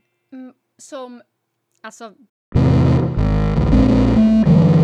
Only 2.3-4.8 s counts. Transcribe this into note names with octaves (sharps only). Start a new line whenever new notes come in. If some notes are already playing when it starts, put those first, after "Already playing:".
E2 A2 C3
G#1
A1 D2
A#1 G#3 C4 D4
A3
G2 D3 E3 F#3